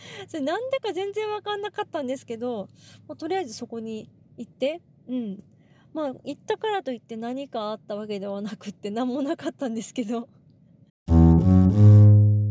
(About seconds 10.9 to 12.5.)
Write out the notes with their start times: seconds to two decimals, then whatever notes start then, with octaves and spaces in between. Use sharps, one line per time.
11.10 E2
11.42 F#2
11.74 G#2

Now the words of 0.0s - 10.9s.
それなんでか全然わかんなかったんですけど、もうとりあえずそこに行って、うん。まあ、行ったからといって何かあったわけではなくって何もなかったんですけど。